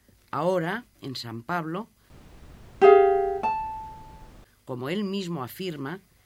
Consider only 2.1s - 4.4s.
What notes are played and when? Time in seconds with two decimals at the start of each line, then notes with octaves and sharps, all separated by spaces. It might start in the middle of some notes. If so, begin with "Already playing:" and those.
2.82 G4 G#4 F5
3.43 A5